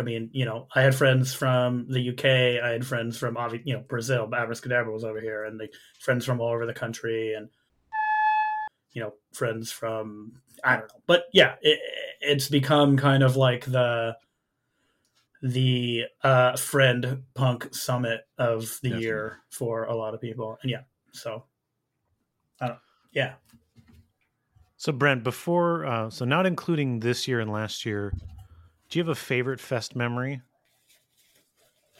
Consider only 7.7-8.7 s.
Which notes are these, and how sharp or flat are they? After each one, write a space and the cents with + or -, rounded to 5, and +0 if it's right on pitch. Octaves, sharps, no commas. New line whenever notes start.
A5 -40